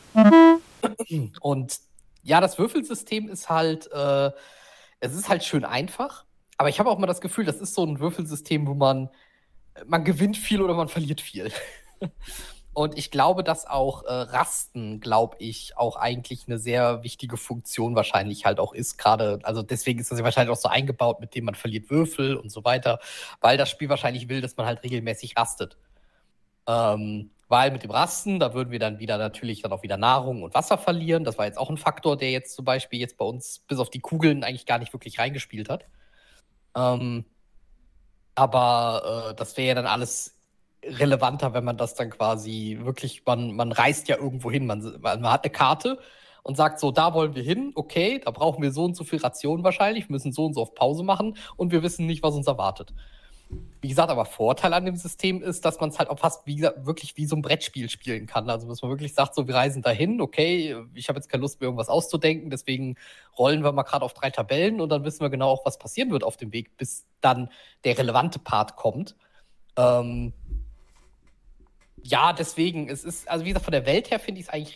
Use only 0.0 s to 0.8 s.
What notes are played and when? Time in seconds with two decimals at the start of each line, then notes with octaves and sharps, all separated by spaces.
0.16 A3
0.24 G#3
0.31 E4